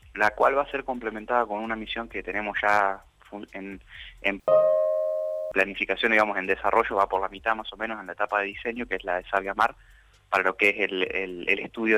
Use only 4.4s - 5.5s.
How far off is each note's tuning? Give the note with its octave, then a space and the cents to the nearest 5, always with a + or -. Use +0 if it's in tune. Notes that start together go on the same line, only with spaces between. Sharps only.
C5 +35 D#5 +0